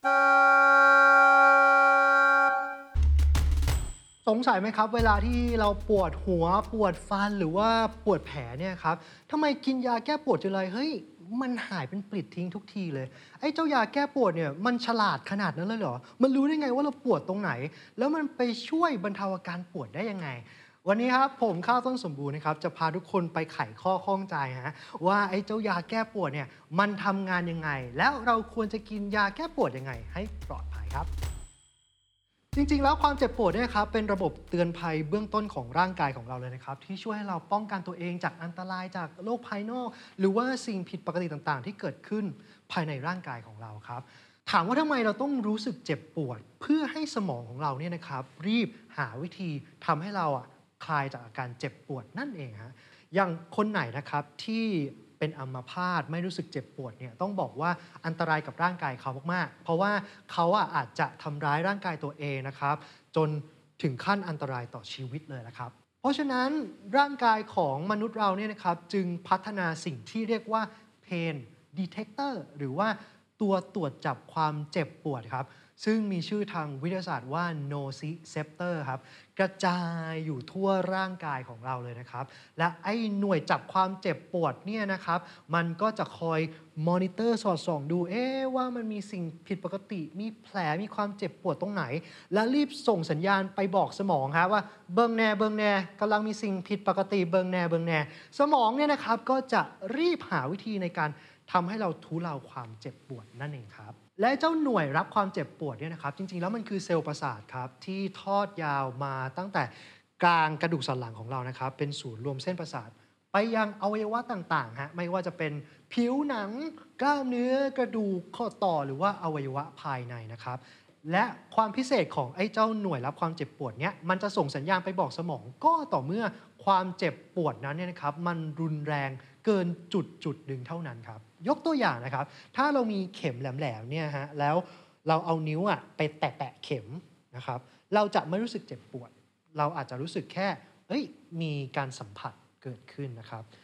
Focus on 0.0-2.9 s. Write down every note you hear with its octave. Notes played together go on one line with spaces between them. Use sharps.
C#4 G5